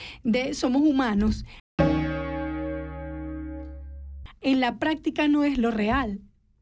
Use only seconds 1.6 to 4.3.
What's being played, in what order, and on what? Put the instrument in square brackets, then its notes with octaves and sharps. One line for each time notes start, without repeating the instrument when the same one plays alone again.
[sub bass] C#2 [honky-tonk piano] D#3 C#4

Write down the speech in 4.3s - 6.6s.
en la práctica no es lo real.